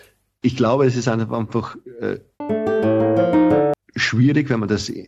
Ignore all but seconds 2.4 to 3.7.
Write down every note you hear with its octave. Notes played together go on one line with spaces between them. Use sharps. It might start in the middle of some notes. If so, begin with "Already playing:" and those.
Already playing: D4
A3
G4
A2
A#3
F3
D#4
D3